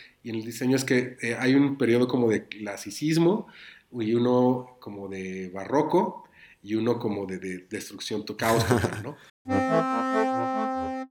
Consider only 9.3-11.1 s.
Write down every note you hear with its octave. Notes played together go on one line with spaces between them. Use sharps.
G2 C4
E3 A3
A#2
A3
A#2
A3
E2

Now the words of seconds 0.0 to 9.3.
y en el diseño, es que eh, hay un periodo como de clasicismo y uno como de barroco y uno como de, de destrucción, to- caos total, ¿no?